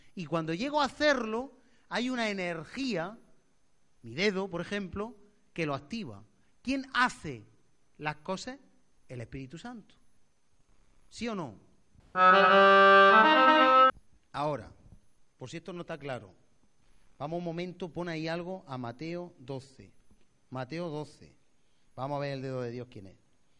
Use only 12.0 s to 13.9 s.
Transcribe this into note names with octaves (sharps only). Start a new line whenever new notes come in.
F#3
G3
F#3
G3
A3
D#4
C4
D#4
C4